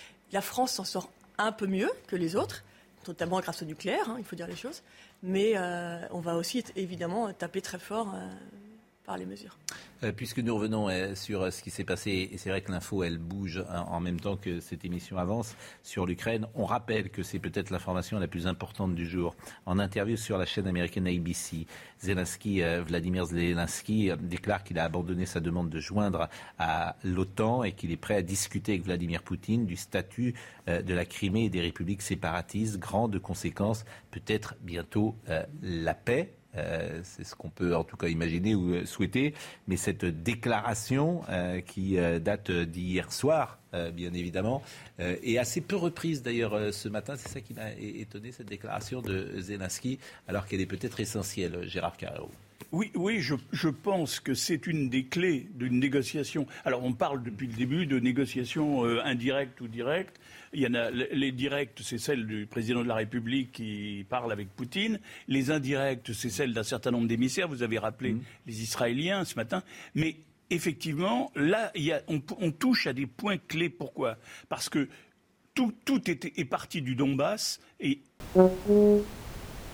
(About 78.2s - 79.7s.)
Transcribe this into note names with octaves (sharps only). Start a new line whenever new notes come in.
F#3
G#3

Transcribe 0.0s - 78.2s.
La France s'en sort un peu mieux que les autres, notamment grâce au nucléaire, hein, il faut dire les choses. Mais euh, on va aussi évidemment taper très fort. Euh, par les mesures. Euh, puisque nous revenons euh, sur euh, ce qui s'est passé, et c'est vrai que l'info, elle bouge hein, en même temps que cette émission avance sur l'Ukraine, on rappelle que c'est peut-être l'information la plus importante du jour. En interview sur la chaîne américaine ABC, Zelensky, Vladimir Zelensky déclare qu'il a abandonné sa demande de joindre à l'OTAN et qu'il est prêt à discuter avec Vladimir Poutine du statut de la Crimée et des républiques séparatistes. Grande conséquence, peut-être bientôt la paix euh, c'est ce qu'on peut en tout cas imaginer ou euh, souhaiter. Mais cette déclaration euh, qui date d'hier soir, bien évidemment, est assez peu reprise d'ailleurs ce matin. C'est ça qui m'a étonné, cette déclaration de Zelensky, alors qu'elle est peut-être essentielle, Gérard Carrero. Oui, oui, je, je, pense que c'est une des clés d'une négociation. Alors, on parle depuis le début de négociations indirectes ou directes. Il y en a les directes, c'est celle du président de la République qui parle avec Poutine. Les indirectes, c'est celle d'un certain nombre d'émissaires. Vous avez rappelé mmh. les Israéliens ce matin. Mais effectivement, là, il y a, on, touche à des points clés. Pourquoi? Parce que tout, tout est, est, parti du Donbass et